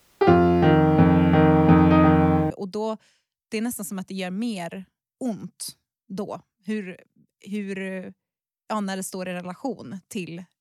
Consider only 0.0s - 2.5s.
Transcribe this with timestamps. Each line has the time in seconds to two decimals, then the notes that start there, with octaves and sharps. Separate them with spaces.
0.21 G4
0.27 F2 F4
0.62 D#3
0.98 F2
1.33 D#3
1.68 F2 D#4
1.91 D#4
2.04 D#3